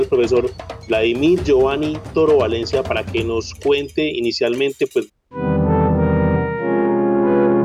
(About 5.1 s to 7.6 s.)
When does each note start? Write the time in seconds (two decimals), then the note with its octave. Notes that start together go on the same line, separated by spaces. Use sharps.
5.33 E2 C3 D#3 G3 B3 B4
5.65 A4
5.96 A#4
6.59 C3 F3 G#3 C#4 F4
7.23 B4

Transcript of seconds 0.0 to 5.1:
al profesor Vladimir Giovanni Toro Valencia para que nos cuente inicialmente pues,